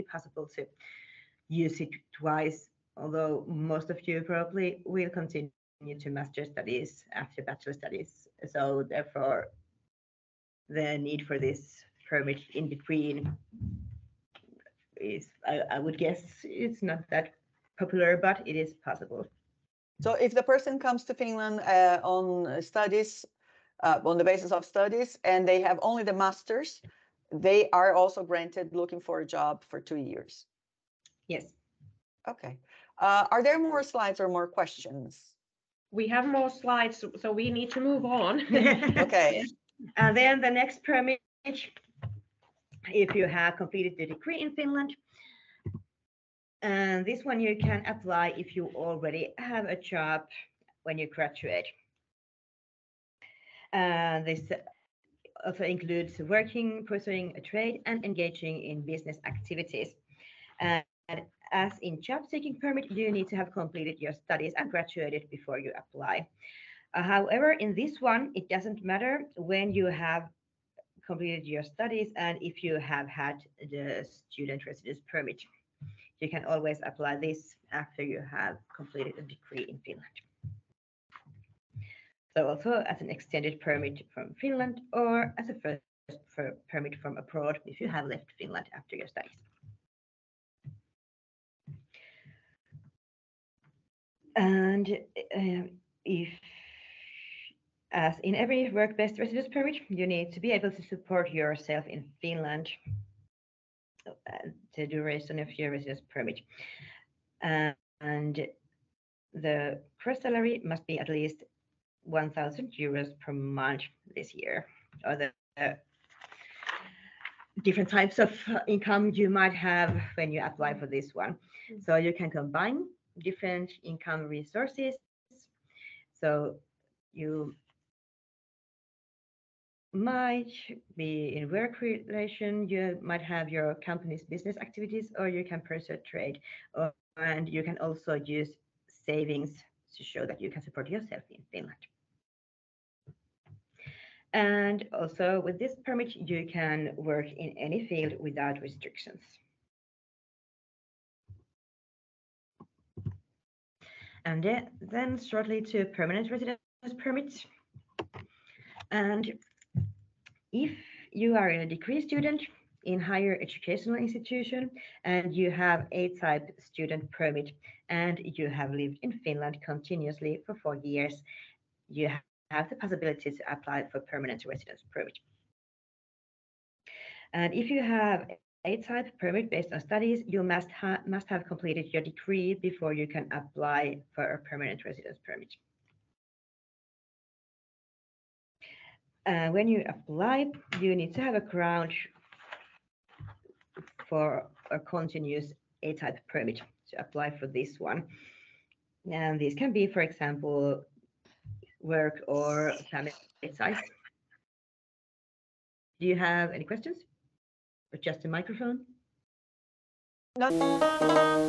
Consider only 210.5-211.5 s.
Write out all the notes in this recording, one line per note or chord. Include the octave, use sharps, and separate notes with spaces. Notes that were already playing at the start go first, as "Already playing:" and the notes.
Already playing: E3
C#4
D#4
D#3 D#4
E4
D#4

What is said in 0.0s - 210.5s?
possible to use it twice, although most of you probably will continue to master studies after bachelor studies, so therefore the need for this permit in between is, I, I would guess, it's not that popular, but it is possible. So if the person comes to Finland uh, on studies, uh, on the basis of studies, and they have only the masters, they are also granted looking for a job for two years. Yes. Okay. Uh, are there more slides or more questions? We have more slides, so- we need to move on. Okay. And uh, then the next permit, if you have completed the degree in Finland. And this one you can apply if you already have a job when you graduate. And this also includes working, pursuing a trade, and engaging in business activities. And as in job seeking permit, you need to have completed your studies and graduated before you apply. Uh, However, in this one, it doesn't matter when you have completed your studies and if you have had the student residence permit. You can always apply this after you have completed a degree in Finland. So also as an extended permit from Finland or as a first permit from abroad if you have left Finland after your studies. And uh, if as in every work-based residence permit, you need to be able to support yourself in Finland the duration of your residence permit. Uh, and the gross salary must be at least 1,000 euros per month this year, or the uh, different types of income you might have when you apply for this one. So you can combine different income resources. So you might be in work relation, you might have your company's business activities, or you can pursue trade. Or, and you can also use savings to show that you can support yourself in Finland. And also with this permit, you can work in any field without restrictions. And then, shortly to permanent residence permit. And if you are a degree student in higher educational institution and you have A-type student permit and you have lived in Finland continuously for four years, you have the possibility to apply for permanent residence permit. And if you have A-type permit based on studies, you must, ha must have completed your degree before you can apply for a permanent residence permit. Uh, when you apply, you need to have a ground for a continuous A-type permit to apply for this one. And this can be, for example, work or family ties. Do you have any questions? Just a microphone? No,